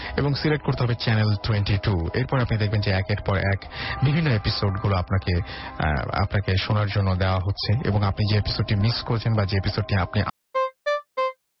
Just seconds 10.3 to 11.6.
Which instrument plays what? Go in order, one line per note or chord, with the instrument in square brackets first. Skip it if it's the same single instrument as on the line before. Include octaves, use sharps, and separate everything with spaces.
[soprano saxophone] C5
D5
C5